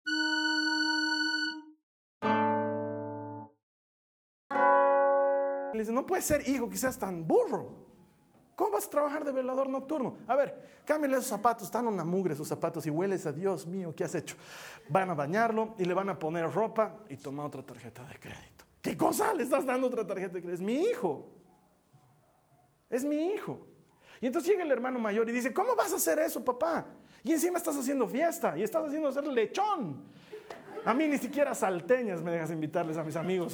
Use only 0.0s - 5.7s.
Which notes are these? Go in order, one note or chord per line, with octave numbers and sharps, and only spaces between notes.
D#4 F#6
A2 A3 D4 A4 E5 D6
C#4 F#4 B4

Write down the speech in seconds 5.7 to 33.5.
le dice, no puede ser hijo que seas tan burro. ¿Cómo vas a trabajar de velador nocturno? A ver, cámbiale esos zapatos, están una mugre esos zapatos y hueles a Dios mío, ¿qué has hecho? Van a bañarlo y le van a poner ropa y toma otra tarjeta de crédito. ¿Qué cosa? Le estás dando otra tarjeta de crédito. Es mi hijo. Es mi hijo. Y entonces llega el hermano mayor y dice, ¿cómo vas a hacer eso, papá? Y encima estás haciendo fiesta y estás haciendo hacer lechón. A mí ni siquiera salteñas me dejas invitarles a mis amigos